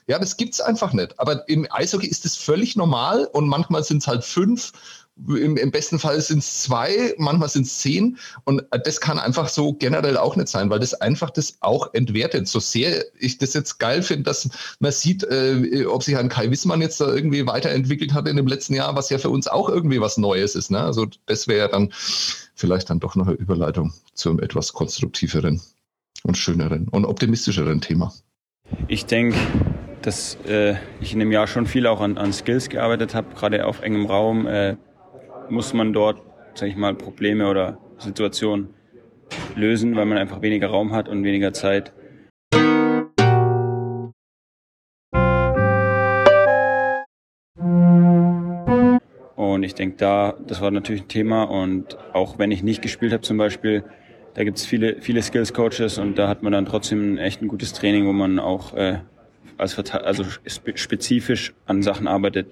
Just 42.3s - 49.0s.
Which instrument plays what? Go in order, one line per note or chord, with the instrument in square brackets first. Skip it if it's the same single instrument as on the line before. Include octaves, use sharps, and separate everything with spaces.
[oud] D#3 B3
A#2 F#4 G4
[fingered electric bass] B1 B2 F#3 [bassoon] C4 [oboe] F4
[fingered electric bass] G#2 F#3 C#4 [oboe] G4
[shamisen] D5
[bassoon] C4 [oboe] G#5
[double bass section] F3
B3